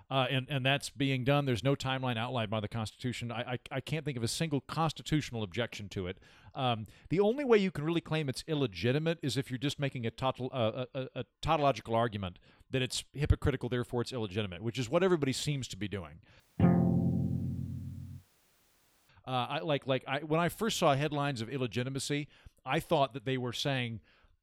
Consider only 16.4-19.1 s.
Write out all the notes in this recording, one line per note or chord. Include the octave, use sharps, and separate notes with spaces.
F#1 A2 C3 F3